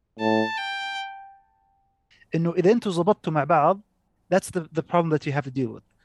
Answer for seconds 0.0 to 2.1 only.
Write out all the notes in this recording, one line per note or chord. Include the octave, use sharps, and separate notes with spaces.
A2 A5
G5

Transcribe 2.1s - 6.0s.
إنه إذا أنتم زبطتوا مع بعض that's the, the problem that you have to deal with.